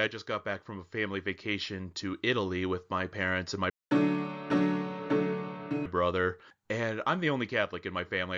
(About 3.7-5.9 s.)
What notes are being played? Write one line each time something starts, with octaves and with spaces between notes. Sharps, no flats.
D3 F#3 A3 D4
D3 F#3 A3 D4
D3 F#3 A3 D4
D3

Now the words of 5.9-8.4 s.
brother, and I'm the only Catholic in my family.